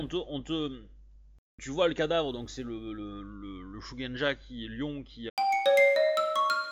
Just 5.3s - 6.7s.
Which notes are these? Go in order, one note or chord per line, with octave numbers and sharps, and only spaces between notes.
G5
C#7
C#5
C7
D#5
E6
C#6
F6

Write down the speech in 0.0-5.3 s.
on te, on te- tu vois le cadavre, donc c'est le, le, le, le Shugenja qui est lion qui